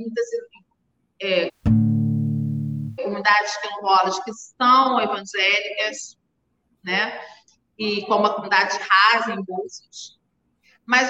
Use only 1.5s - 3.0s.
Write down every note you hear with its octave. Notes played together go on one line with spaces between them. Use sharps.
A2 D3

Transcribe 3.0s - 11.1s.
comunidades quilombolas que são evangélicas, né? E como a comunidade rasa em Búzios. Mas